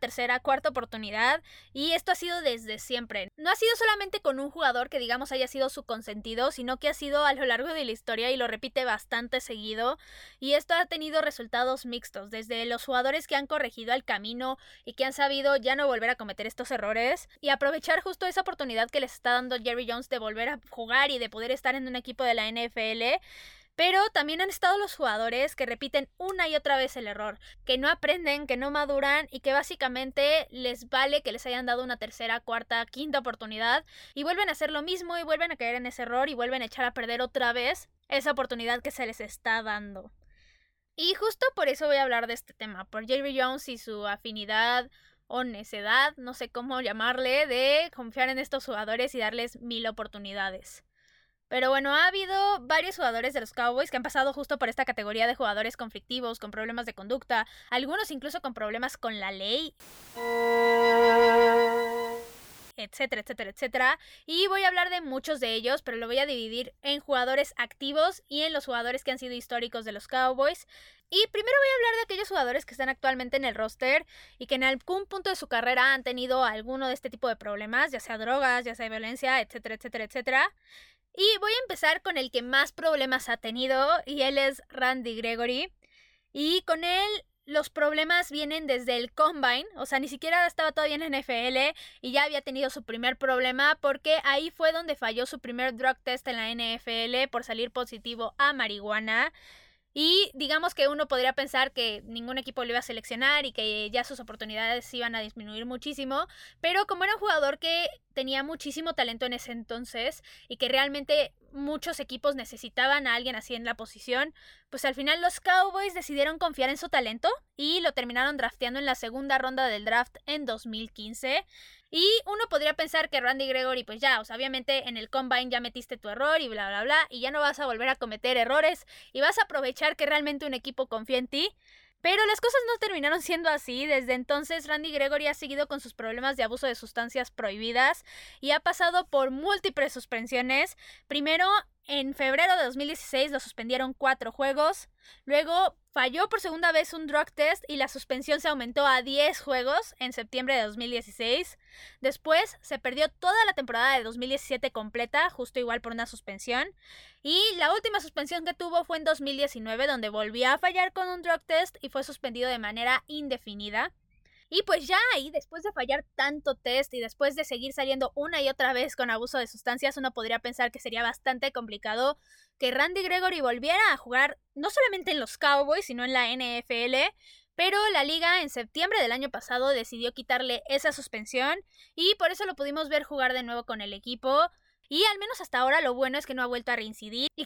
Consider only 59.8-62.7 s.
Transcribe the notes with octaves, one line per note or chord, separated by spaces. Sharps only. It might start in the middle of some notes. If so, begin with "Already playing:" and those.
A#3 B5